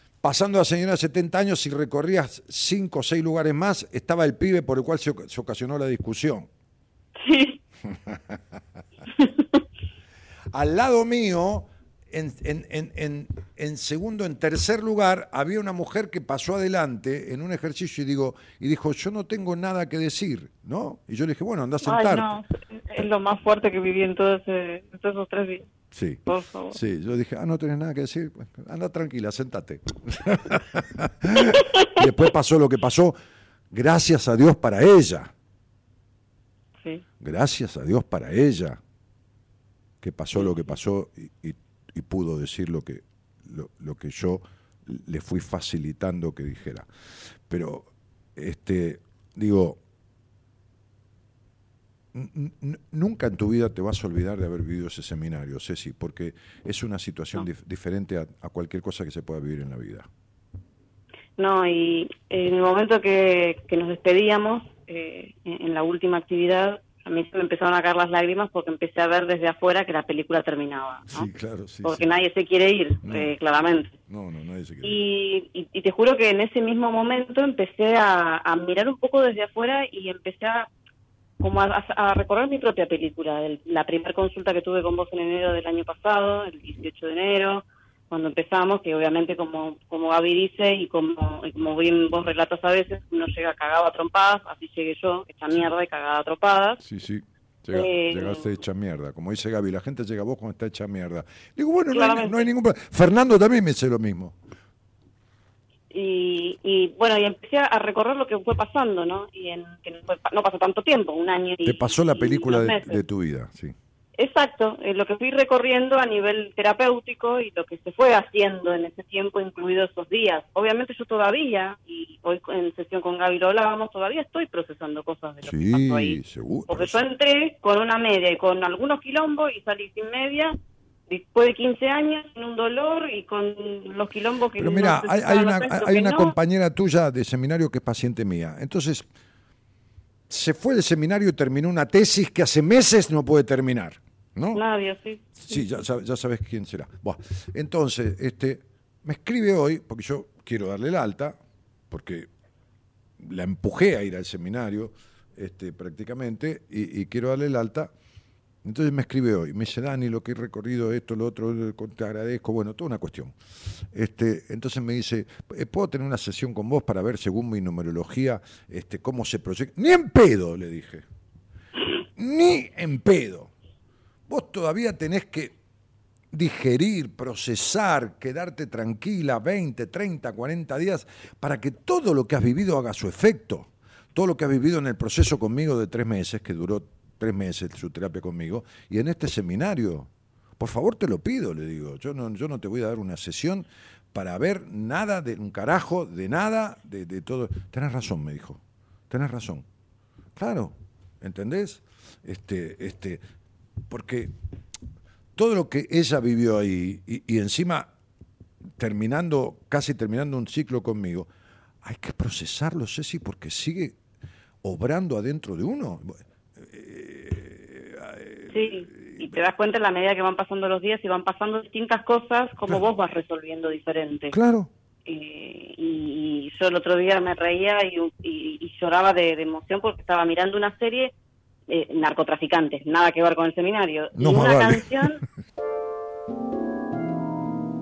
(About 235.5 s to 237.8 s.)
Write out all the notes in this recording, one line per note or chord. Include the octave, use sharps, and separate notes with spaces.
A4 C5 D5 F5
A#3 C4 G4
B3 D4 E4 F#4 G#4 C#5
B2 E3 E4 F5
C4 D#4
A#3 B3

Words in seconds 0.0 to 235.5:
Pasando a la señora de 70 años, si recorrías cinco o seis lugares más, estaba el pibe por el cual se ocasionó la discusión. Sí, Al lado mío, en, en- en- en- en segundo, en tercer lugar, había una mujer que pasó adelante en un ejercicio y, digo, y dijo, yo no tengo nada que decir, ¿no? Y yo le dije, bueno, anda a Ay, sentarte. no, es lo más fuerte que viví en ese- en todos esos tres días. Sí. Por favor. Sí, yo dije, ah, no tenés nada que decir, Pues, anda tranquila, sentate. y después pasó lo que pasó, gracias a Dios para ella. Sí, gracias a Dios para ella, que pasó lo que pasó y, y- y pudo decir lo que, lo, lo que yo le fui facilitando que dijera. Pero, este, digo, nunca en tu vida te vas a olvidar de haber vivido ese seminario, Ceci, porque es una situación dif- diferente a, a cualquier cosa que se pueda vivir en la vida. No, y en el momento que, que nos despedíamos, eh, en, en la última actividad, a mí se me empezaron a caer las lágrimas porque empecé a ver desde afuera que la película terminaba, ¿no? Sí, claro, sí. porque sí. nadie se quiere ir, No. eh, claramente. No, no, nadie se quiere. Y, y, y te juro que en ese mismo momento empecé a, a mirar un poco desde afuera y empecé a como a, a- a recorrer mi propia película. El- la primera consulta que tuve con vos en enero del año pasado, el 18 de enero, cuando empezamos, que obviamente como, como Gaby dice y como, y como bien vos relatas a veces, uno llega cagado a trompadas, así llegué yo, hecha mierda y cagada a trompadas. Sí, sí. Llega- Eh, llegaste hecha mierda. Como dice Gaby, la gente llega a vos cuando está hecha mierda. Digo, bueno, no hay, Claramente. no hay ningún problema. Fernando también me dice lo mismo. Y, y bueno, y empecé a recorrer lo que fue pasando, ¿no? Y en, que no, fue- no pasó tanto tiempo, un año y Te pasó la película de tu vida, sí. Exacto, eh, lo que fui recorriendo a nivel terapéutico y lo que se fue haciendo en ese tiempo, incluidos esos días. Obviamente yo todavía, y hoy en sesión con Gaby lo hablábamos, todavía estoy procesando cosas de lo que pasó ahí. Sí, seguro. Porque yo entré con una media y con algunos quilombos y salí sin media después de 15 años sin un dolor y con los quilombos que Pero no mira, si hay, hay una, hay una no. compañera tuya de seminario que es paciente mía. Entonces, se fue del seminario y terminó una tesis que hace meses no puede terminar. ¿No? Nadie, sí. Sí, ya, ya sabes quién será. Buah, entonces, este, me escribe hoy, porque yo quiero darle el alta, porque la empujé a ir al seminario este, prácticamente, y, y quiero darle el alta. Entonces me escribe hoy, me dice, Dani, lo que he recorrido, esto, lo otro, te agradezco, bueno, toda una cuestión. Este, entonces me dice, "Eh, ¿puedo tener una sesión con vos para ver, según mi numerología, este, cómo se proyecta? Ni en pedo, le dije. Ni en pedo. Vos todavía tenés que digerir, procesar, quedarte tranquila 20, 30, 40 días para que todo lo que has vivido haga su efecto. Todo lo que has vivido en el proceso conmigo de tres meses, que duró tres meses su terapia conmigo, y en este seminario. Por favor, te lo pido, le digo. Yo no, yo no te voy a dar una sesión para ver nada de un carajo, de nada, de, de todo. Tenés razón, me dijo. Tenés razón. Claro, ¿entendés? Este, este, porque todo lo que ella vivió ahí y, y encima terminando, casi terminando un ciclo conmigo, hay que procesarlo, Ceci, porque sigue obrando adentro de uno. Sí, y te das cuenta en la medida que van pasando los días y van pasando distintas cosas, como vos vas resolviendo diferente. Claro. Eh, y, y yo el otro día me reía y, y- y lloraba de, de emoción porque estaba mirando una serie eh, narcotraficantes, nada que ver con el seminario. No y una vale. canción